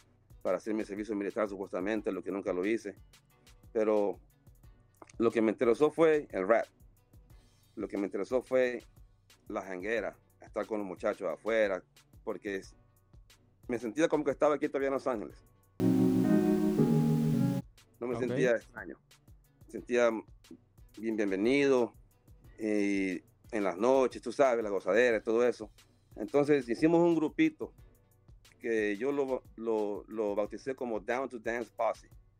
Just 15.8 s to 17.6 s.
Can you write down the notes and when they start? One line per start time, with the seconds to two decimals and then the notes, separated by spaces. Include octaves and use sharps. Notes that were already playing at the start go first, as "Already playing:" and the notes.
Already playing: A#2 F#3 C4 D#4 F#4
16.24 F3 G#3 D#4 F#4
16.78 D#3 A#3 C#4 G#4
17.32 C3 F#3 C#4